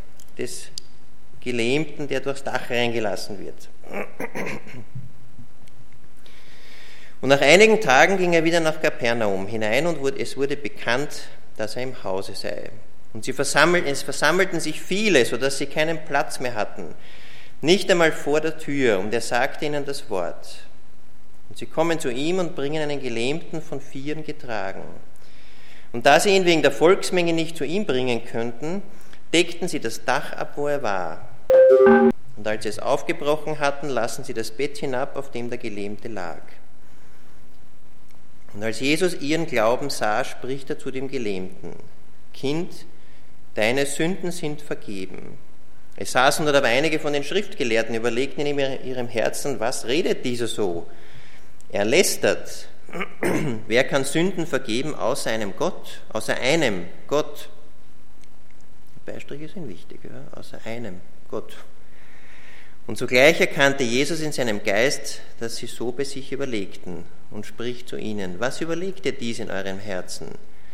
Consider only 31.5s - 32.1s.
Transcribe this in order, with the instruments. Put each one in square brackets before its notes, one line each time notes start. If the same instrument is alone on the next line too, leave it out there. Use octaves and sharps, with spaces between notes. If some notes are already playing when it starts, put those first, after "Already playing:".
Already playing: [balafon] C5
[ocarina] G4
[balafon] A#3